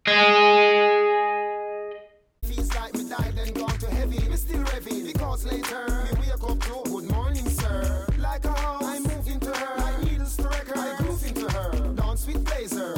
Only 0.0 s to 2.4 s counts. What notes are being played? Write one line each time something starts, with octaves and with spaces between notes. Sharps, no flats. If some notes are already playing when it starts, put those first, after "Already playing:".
G#4 D#5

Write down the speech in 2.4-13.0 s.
Feels like me died and gone to heaven. Me still revving because later me wake up to good morning, sir. Like a house, I move into her. Like needles to record, I groove into her. Dance with blazer